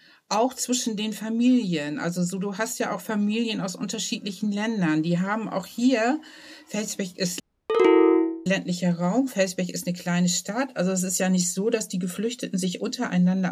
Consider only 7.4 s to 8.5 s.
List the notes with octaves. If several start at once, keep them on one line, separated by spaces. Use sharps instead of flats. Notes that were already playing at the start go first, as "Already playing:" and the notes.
E4 F#4 A4 A#4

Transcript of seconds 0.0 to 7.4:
auch zwischen den Familien. Also so, du hast ja auch Familien aus unterschiedlichen Ländern. Die haben auch hier, Felsberg ist